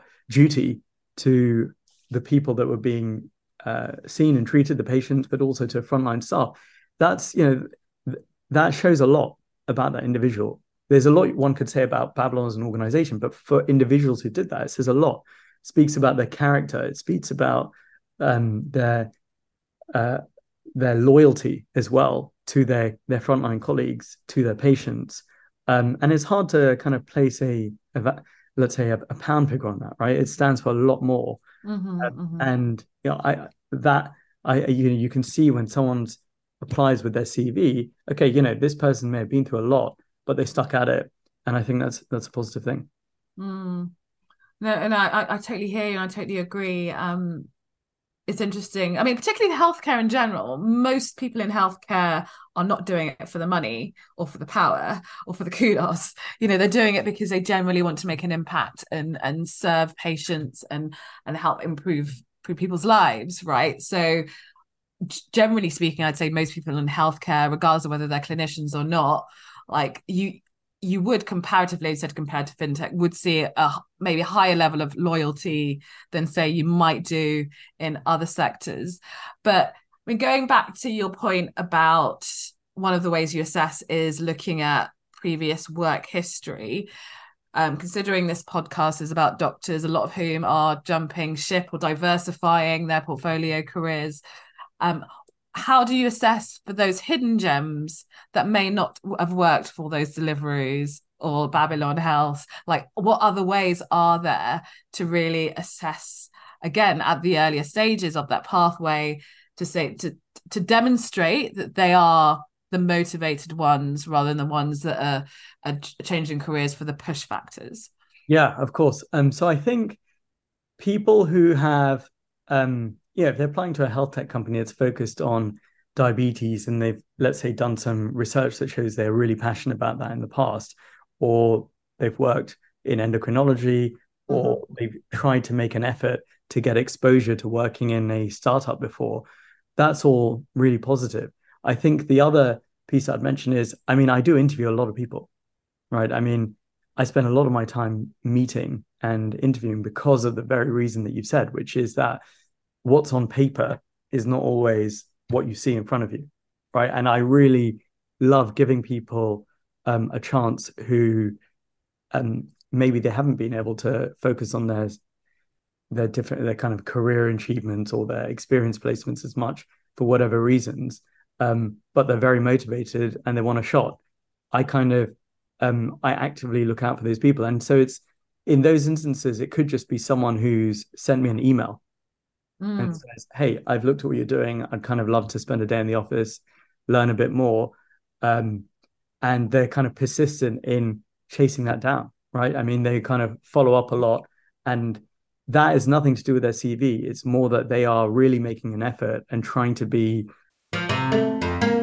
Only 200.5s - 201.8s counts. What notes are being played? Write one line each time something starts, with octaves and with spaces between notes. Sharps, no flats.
F3
C3
A3
F2
A#3